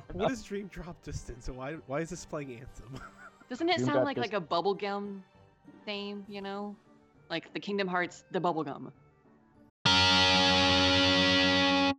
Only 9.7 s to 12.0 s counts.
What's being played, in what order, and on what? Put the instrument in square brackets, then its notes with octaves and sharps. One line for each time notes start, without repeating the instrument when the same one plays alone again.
[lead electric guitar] C#4 A#4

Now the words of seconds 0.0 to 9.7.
what is Dream Drop Distance? And why why is this playing Ansem? Doesn't it Dream sound Drop like Dis- like a bubblegum name, you know? Like the Kingdom Hearts, the bubblegum.